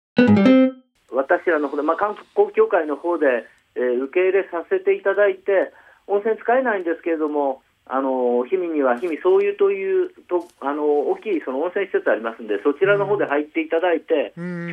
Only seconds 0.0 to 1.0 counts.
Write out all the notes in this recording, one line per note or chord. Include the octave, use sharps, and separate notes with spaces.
B3
G#2
G3
C4